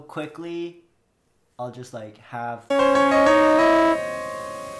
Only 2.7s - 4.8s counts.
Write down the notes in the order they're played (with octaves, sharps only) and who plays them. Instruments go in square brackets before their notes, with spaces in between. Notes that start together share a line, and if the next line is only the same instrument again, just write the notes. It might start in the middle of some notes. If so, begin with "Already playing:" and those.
Already playing: [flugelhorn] C#4 [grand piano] C#5
[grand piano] C5
C#5
D#5
[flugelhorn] D#4 [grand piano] C#5
[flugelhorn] E4 [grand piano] D#5